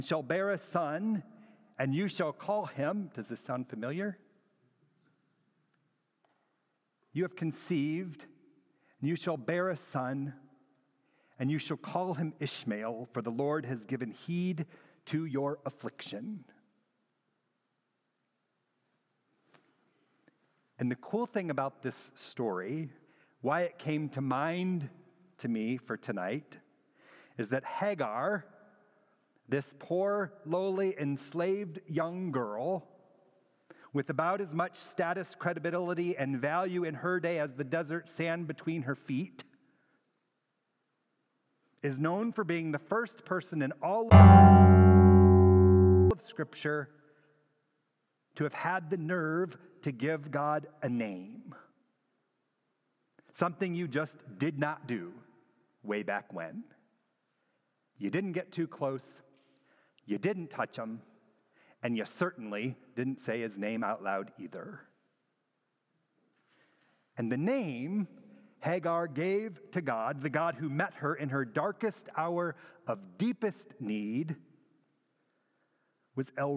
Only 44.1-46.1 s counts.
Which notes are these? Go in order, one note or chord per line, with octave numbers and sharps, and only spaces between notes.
F#2 G3